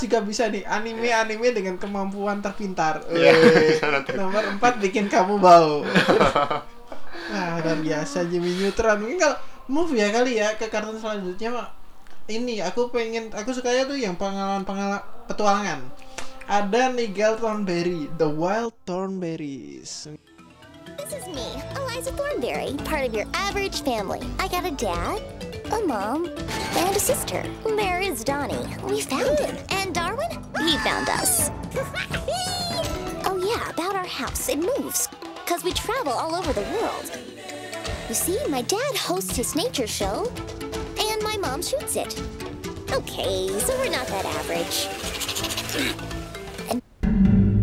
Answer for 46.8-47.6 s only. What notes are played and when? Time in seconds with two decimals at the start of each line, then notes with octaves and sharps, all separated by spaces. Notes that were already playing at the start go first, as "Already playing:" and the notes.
47.03 G3
47.25 G#1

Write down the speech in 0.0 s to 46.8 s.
juga bisa nih anime-anime dengan kemampuan terpintar. Iya. Nomor 4 bikin kamu bau. Nah, luar biasa Jimmy Neutron. Mungkin kalau move ya kali ya ke kartun selanjutnya mah ini aku pengen aku sukanya tuh yang pengalaman-pengalaman petualangan. Ada Nigel Thornberry, The Wild Thornberries. This is me, Eliza Thornberry, part of your average family. I got a dad, a mom, and a sister. There is Donnie. We found him. And Darwin? He found us. oh, yeah, about our house. It moves. Because we travel all over the world. You see, my dad hosts his nature show, and my mom shoots it. Okay, so we're not that average. And